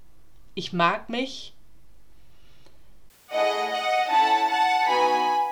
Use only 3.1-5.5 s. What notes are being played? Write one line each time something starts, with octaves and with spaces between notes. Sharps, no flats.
A3 E4 G#4 D#5 F#5
D#5 F#5
C#4 E4 A4 F#5 A5
F#5 A5
B3 D#4 F#4 G#5 B5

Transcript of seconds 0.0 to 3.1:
ich mag mich.